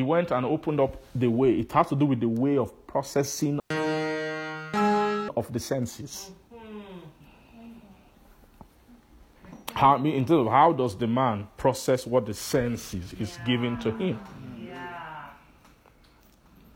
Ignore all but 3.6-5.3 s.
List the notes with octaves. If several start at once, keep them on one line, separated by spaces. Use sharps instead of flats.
D#3
G#3 G#5 E6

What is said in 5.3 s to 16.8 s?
of the senses. How, in terms of how does the man process what the senses is yeah. given to him? Yeah.